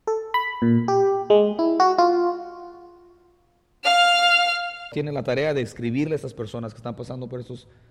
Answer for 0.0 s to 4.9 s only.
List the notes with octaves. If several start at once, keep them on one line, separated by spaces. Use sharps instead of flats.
A4
B5
A#2
G4
G#3
E4
F#4
F4
F5 F6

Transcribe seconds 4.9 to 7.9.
tiene la tarea de escribirle a estas personas que están pasando por estos,